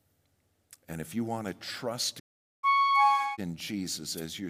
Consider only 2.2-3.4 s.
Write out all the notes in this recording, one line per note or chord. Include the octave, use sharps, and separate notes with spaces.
C#6
G#5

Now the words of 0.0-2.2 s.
And if you want to trust